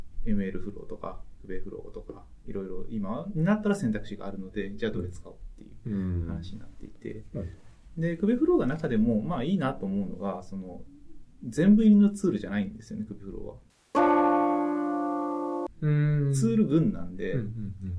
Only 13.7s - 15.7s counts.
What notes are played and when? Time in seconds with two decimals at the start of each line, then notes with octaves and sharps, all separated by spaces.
13.95 F3 D4 C#5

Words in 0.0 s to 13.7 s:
ML フローとか、クベフローとか、いろいろ今になったら選択肢があるので、じゃあどれ使おうっていううん。話になっていて、うんで、クベフローが中でも、まあいいなと思うのが、その、全部入りのツールじゃないんですよね、クベフローは。